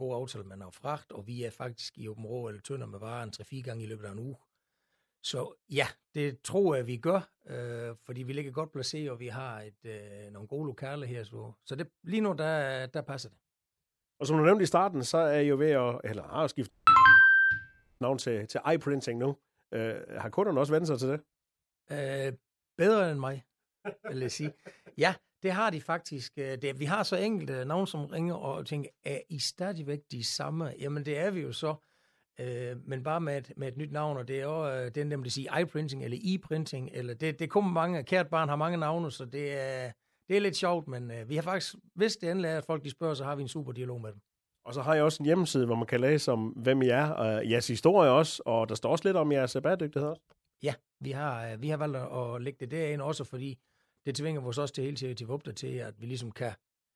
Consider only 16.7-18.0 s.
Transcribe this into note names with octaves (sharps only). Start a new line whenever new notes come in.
E6
C6
G6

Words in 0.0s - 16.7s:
gode aftaler med noget fragt, og vi er faktisk i Åben Rå eller Tønder med varer en 3-4 gange i løbet af en uge. Så ja, det tror jeg, vi gør, øh, fordi vi ligger godt placeret, og vi har et, øh, nogle gode lokaler her. Så, så det, lige nu, der, der passer det. Og som du nævnte i starten, så er I jo ved at, eller har skiftet